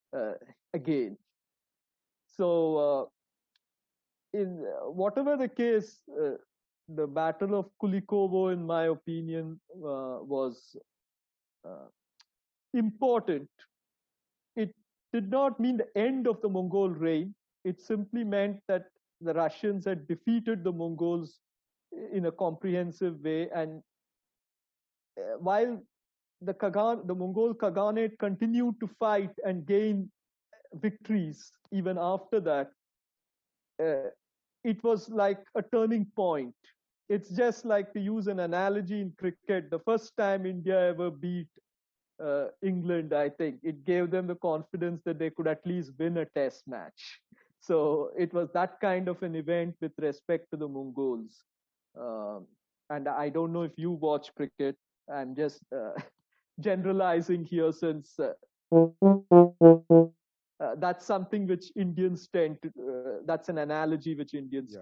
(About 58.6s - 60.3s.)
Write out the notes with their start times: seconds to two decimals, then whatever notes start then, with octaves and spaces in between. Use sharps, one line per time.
58.72 E3
59.02 G3
59.31 F3
59.61 E3
59.90 E3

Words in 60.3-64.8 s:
uh, that's something which Indians tend to. Uh, that's an analogy which Indians Yeah.